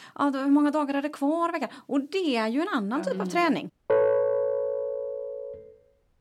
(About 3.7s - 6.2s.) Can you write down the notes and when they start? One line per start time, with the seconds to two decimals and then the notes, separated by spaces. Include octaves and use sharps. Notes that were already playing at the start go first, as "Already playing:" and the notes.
3.90 A4 B4 C#5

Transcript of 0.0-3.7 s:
ja, då, hur många dagar är det kvar veckan? Och det är ju en annan typ av träning.